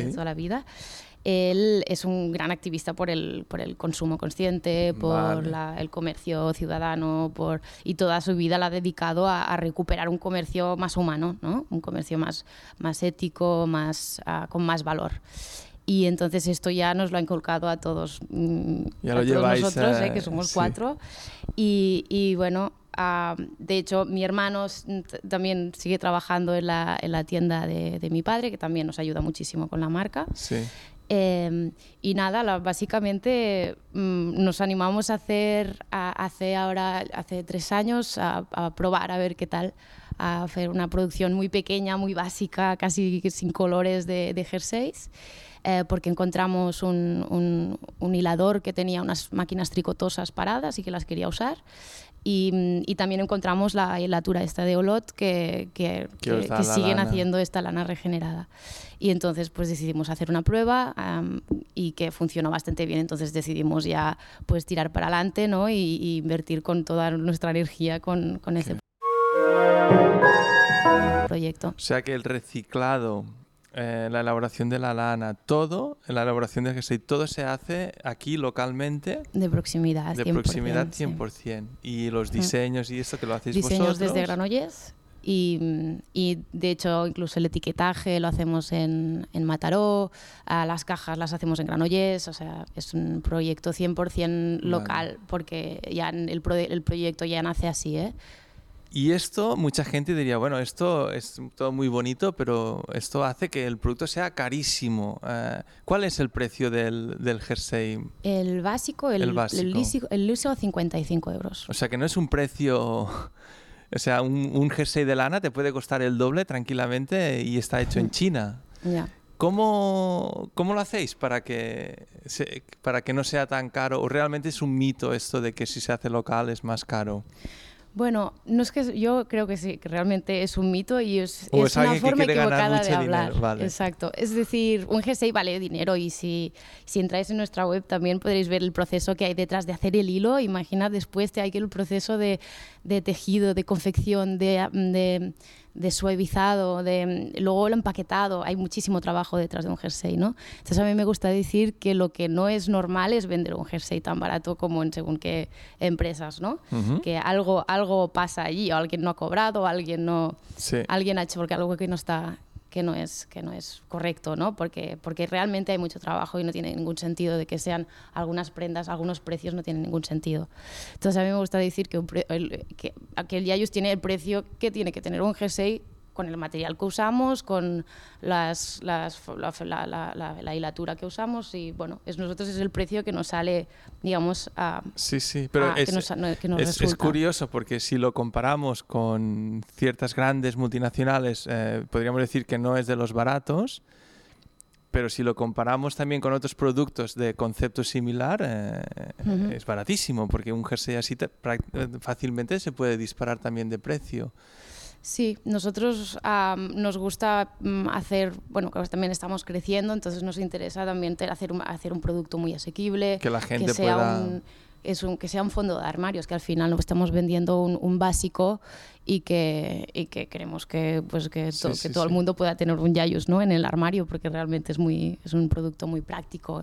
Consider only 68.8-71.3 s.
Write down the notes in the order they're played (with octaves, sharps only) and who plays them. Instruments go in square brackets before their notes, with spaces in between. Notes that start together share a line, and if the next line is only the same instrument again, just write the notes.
[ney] A#4 [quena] C#6
[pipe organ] F3 D#4 [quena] C5
[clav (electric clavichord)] F#3 D4 [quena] G#4
[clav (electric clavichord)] B4 C5 G#5 [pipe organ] A#5 [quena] G#6
[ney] F#5
[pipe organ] E2 G#3 [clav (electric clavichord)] E4 [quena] B4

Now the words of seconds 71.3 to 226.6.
proyecto. O sea que el reciclado, eh, la elaboración de la lana, todo, la elaboración del jersey, todo se hace aquí localmente, De proximidad, de 100%, proximidad sí. 100%. Y los diseños y esto que lo hacéis Diseños vosotros. desde Granollers. Y, mm, y, de hecho incluso el etiquetaje lo hacemos en, en Mataró, a las cajas las hacemos en Granollers, o sea, es un proyecto 100% local porque ya el, pro- el proyecto ya nace así, ¿eh? Y esto, mucha gente diría, bueno, esto es todo muy bonito, pero esto hace que el producto sea carísimo. Eh, ¿Cuál es el precio del, del jersey? El básico, el, El básico. el liso, el liso 55 euros. O sea que no es un precio... O sea, un, un jersey de lana te puede costar el doble tranquilamente y está hecho en China. Ya. ¿Cómo, ¿Cómo, lo hacéis para que, para que no sea tan caro? ¿O realmente es un mito esto de que si se hace local es más caro? Bueno, no es que yo creo que sí, que realmente es un mito y es, es, una forma equivocada de hablar. Exacto. Es decir, un jersey vale dinero y si, si entráis en nuestra web también podréis ver el proceso que hay detrás de hacer el hilo. Imagina después te hay que el proceso de, de tejido, de confección, de, de de suavizado, de luego lo empaquetado, hay muchísimo trabajo detrás de un jersey, ¿no? Entonces a mí me gusta decir que lo que no es normal es vender un jersey tan barato como en según qué empresas, ¿no? Que algo algo pasa allí, o alguien no ha cobrado, o alguien no alguien ha hecho porque algo que no está que no es, que no es correcto, ¿no? Porque, porque realmente hay mucho trabajo y no tiene ningún sentido de que sean algunas prendas, algunos precios no tienen ningún sentido. Entonces a mí me gusta decir que, que, que el Yayus tiene el precio que tiene que tener un jersey con el material que usamos, con las, las, la, la, la, hilatura que usamos y bueno, es nosotros es el precio que nos sale, digamos, a... Sí, sí, pero es, es, curioso porque si lo comparamos con ciertas grandes multinacionales, eh, podríamos decir que no es de los baratos, pero si lo comparamos también con otros productos de concepto similar, eh, es baratísimo, porque un jersey así fácilmente se puede disparar también de precio. Sí, nosotros nos gusta mm, hacer, bueno, que también estamos creciendo, entonces nos interesa también hacer un, hacer un producto muy asequible. Que la gente sea pueda... Un, es un, que sea un fondo de armarios, que al final no estamos vendiendo un, básico y que, y que queremos que, pues, que, que todo el mundo pueda tener un Yayus ¿no? en el armario, porque realmente es, muy, es un producto muy práctico.